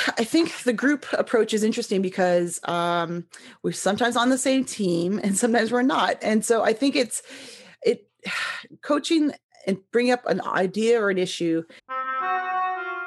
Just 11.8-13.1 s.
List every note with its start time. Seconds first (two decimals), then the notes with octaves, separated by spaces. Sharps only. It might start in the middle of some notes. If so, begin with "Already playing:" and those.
11.89 C4
12.05 C4
12.21 F#4
12.37 F#4
12.52 F#4
12.76 F4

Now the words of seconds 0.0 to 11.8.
I think the group approach is interesting because um, we're sometimes on the same team and sometimes we're not, and so I think it's it coaching and bring up an idea or an issue